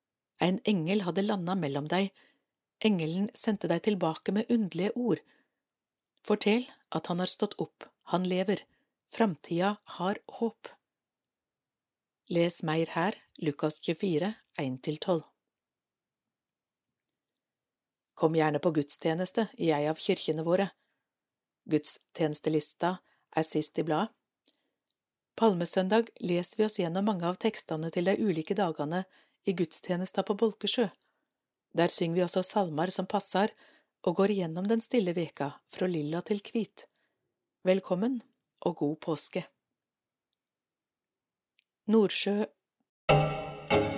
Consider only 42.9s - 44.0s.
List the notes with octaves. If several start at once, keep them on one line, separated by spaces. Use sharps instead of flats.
D3 G#3 B3 C4 D4 D#4
G#2 G#3 A3 C#4